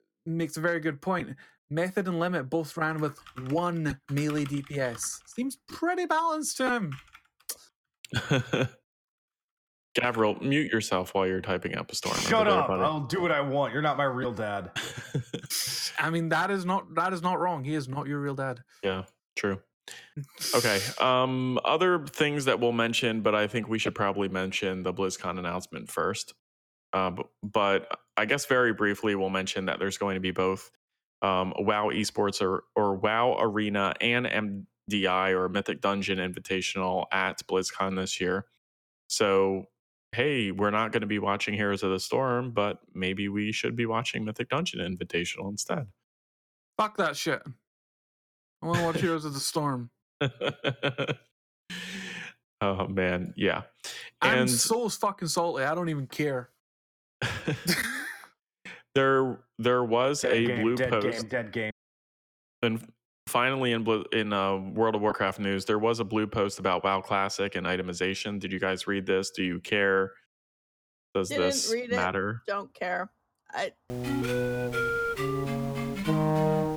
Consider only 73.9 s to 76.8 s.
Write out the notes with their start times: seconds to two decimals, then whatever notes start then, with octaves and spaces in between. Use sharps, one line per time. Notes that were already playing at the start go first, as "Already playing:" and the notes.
Already playing: B2
74.05 C#4
74.23 A#4
74.27 B4
74.72 A#4
75.16 C#3 G4
75.46 A#3
75.75 A#3
75.95 G3
76.04 D#3 G#3
76.35 G3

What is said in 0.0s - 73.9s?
makes a very good point. Method and Limit both ran with one melee DPS. Seems pretty balanced to him. Gavriil, mute yourself while you're typing up a storm. Shut there, up. buddy. I'll do what I want. You're not my real dad. I mean, that is not that is not wrong. He is not your real dad. Yeah, true. Okay. Um, other things that we'll mention, but I think we should probably mention the BlizzCon announcement first. Uh, b- but I guess very briefly, we'll mention that there's going to be both um, WoW Esports or, or WoW Arena and MDI or Mythic Dungeon Invitational at BlizzCon this year. So, hey, we're not going to be watching Heroes of the Storm, but maybe we should be watching Mythic Dungeon Invitational instead. Fuck that shit. I want to watch Heroes of the Storm. oh man, yeah. I'm And so fucking salty. I don't even care. there there was Dead a game, blue dead post game, dead game. and finally in in uh, World of Warcraft news there was a blue post about WoW Classic and itemization. Did you guys read this? Do you care? Does Didn't this read it. matter? Don't care. I